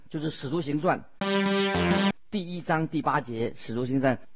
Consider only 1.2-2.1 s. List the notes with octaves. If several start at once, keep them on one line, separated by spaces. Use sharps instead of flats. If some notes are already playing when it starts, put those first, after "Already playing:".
G3
G3
F2
G3